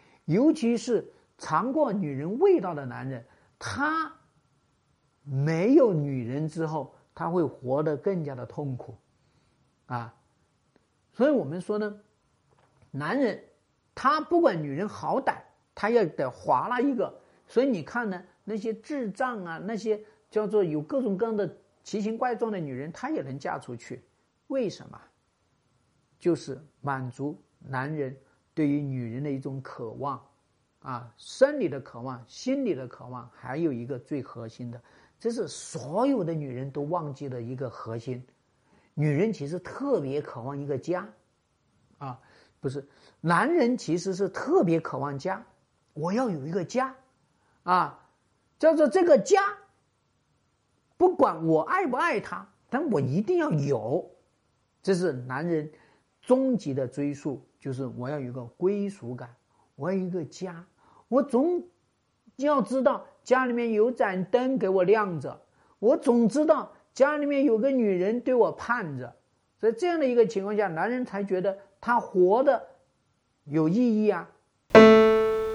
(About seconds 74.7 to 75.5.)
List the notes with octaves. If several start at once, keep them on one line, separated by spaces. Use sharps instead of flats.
A3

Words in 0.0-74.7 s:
尤其是尝过女人味道的男人，他没有女人之后，他会活得更加的痛苦，啊，所以我们说呢，男人他不管女人好歹，他要得划拉一个。所以你看呢，那些智障啊，那些叫做有各种各样的奇形怪状的女人，她也能嫁出去，为什么？就是满足男人。对于女人的一种渴望，啊，生理的渴望，心理的渴望，还有一个最核心的，这是所有的女人都忘记的一个核心。女人其实特别渴望一个家，啊，不是，男人其实是特别渴望家，我要有一个家，啊，叫做这个家，不管我爱不爱他，但我一定要有，这是男人终极的追溯，就是我要有个归属感，我要一个家，我总要知道家里面有盏灯给我亮着，我总知道家里面有个女人对我盼着，在这样的一个情况下，男人才觉得他活的有意义啊，